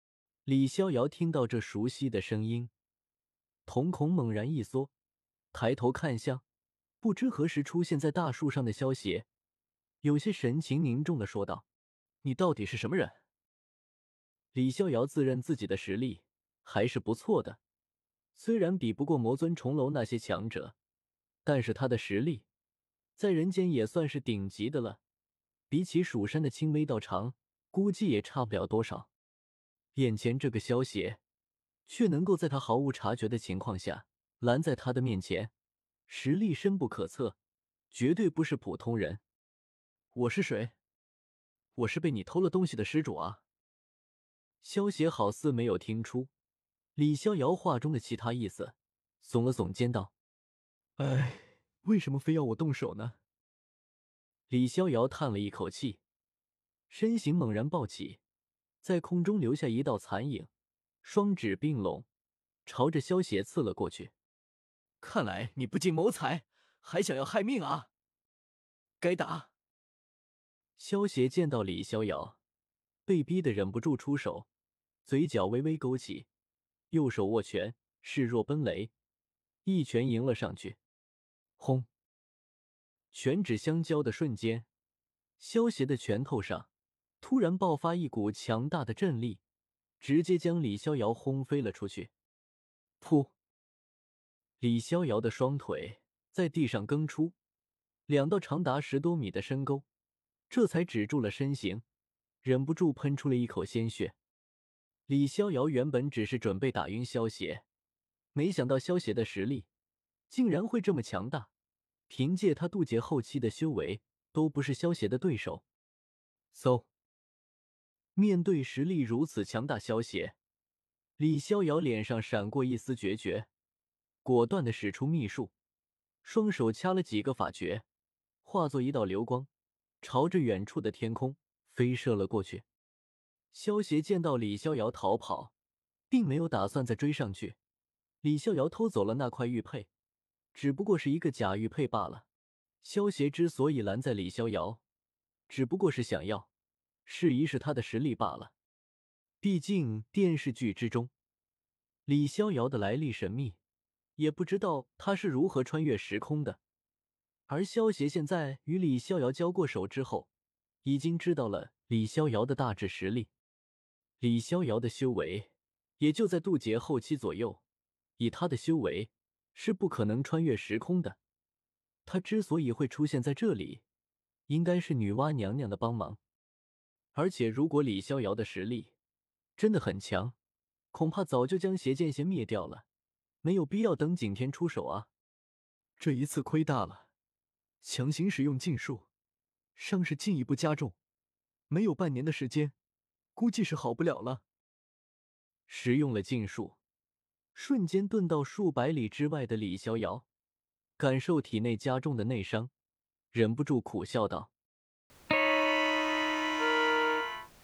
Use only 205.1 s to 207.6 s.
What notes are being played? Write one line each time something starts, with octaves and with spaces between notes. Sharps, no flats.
A3 D#4 F4 C#5 B5
A#4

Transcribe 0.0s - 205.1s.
李逍遥听到这熟悉的声音，瞳孔猛然一缩，抬头看向不知何时出现在大树上的萧邪，有些神情凝重的说道：“你到底是什么人？”李逍遥自认自己的实力还是不错的，虽然比不过魔尊重楼那些强者，但是他的实力在人间也算是顶级的了，比起蜀山的青微道长。估计也差不了多少，眼前这个萧邪却能够在他毫无察觉的情况下拦在他的面前，实力深不可测，绝对不是普通人。我是谁？我是被你偷了东西的施主啊！萧邪好似没有听出李逍遥话中的其他意思，耸了耸肩道：“哎，为什么非要我动手呢？”李逍遥叹了一口气。身形猛然暴起，在空中留下一道残影，双指并拢，朝着萧邪刺了过去。看来你不仅谋财，还想要害命啊！该打！萧邪见到李逍遥，被逼得忍不住出手，嘴角微微勾起，右手握拳，势若奔雷，一拳迎了上去。轰！拳指相交的瞬间，萧邪的拳头上。突然爆发一股强大的震力，直接将李逍遥轰飞了出去。噗！李逍遥的双腿在地上蹬出两道长达十多米的深沟，这才止住了身形，忍不住喷出了一口鲜血。李逍遥原本只是准备打晕萧邪，没想到萧邪的实力竟然会这么强大，凭借他渡劫后期的修为，都不是萧邪的对手。嗖！面对实力如此强大，萧邪，李逍遥脸上闪过一丝决绝，果断的使出秘术，双手掐了几个法诀，化作一道流光，朝着远处的天空飞射了过去。萧邪见到李逍遥逃跑，并没有打算再追上去。李逍遥偷走了那块玉佩，只不过是一个假玉佩罢了。萧邪之所以拦在李逍遥，只不过是想要。试一试他的实力罢了。毕竟电视剧之中，李逍遥的来历神秘，也不知道他是如何穿越时空的。而萧协现在与李逍遥交过手之后，已经知道了李逍遥的大致实力。李逍遥的修为也就在渡劫后期左右，以他的修为是不可能穿越时空的。他之所以会出现在这里，应该是女娲娘娘的帮忙。而且，如果李逍遥的实力真的很强，恐怕早就将邪剑仙灭掉了，没有必要等景天出手啊！这一次亏大了，强行使用禁术，伤势进一步加重，没有半年的时间，估计是好不了了。使用了禁术，瞬间遁到数百里之外的李逍遥，感受体内加重的内伤，忍不住苦笑道。